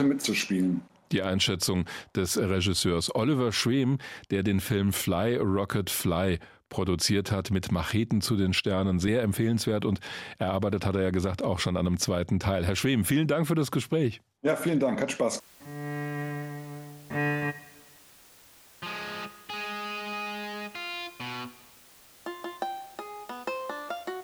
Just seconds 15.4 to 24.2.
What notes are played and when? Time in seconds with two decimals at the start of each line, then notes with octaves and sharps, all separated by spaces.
15.65 D3
17.12 D3
18.83 F3 G#3
19.50 G#3 G#4
20.75 F4
21.20 B2
22.26 F4
22.44 F4
22.62 G5
22.99 G#4
23.29 B3
23.47 C5
23.69 D4
23.90 F5
24.07 F#4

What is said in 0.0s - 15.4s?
mitzuspielen die Einschätzung des Regisseurs Oliver Schwem, der den Film Fly Rocket Fly produziert hat mit Macheten zu den Sternen. Sehr empfehlenswert und erarbeitet hat er ja gesagt auch schon an einem zweiten Teil. Herr Schwem, vielen Dank für das Gespräch. Ja, vielen Dank. Hat Spaß